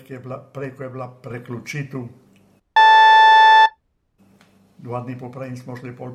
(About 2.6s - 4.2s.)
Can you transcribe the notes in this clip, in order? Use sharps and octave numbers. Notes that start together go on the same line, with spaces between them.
A5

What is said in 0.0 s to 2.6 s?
ko je bila, prej, ko je bila preključitev,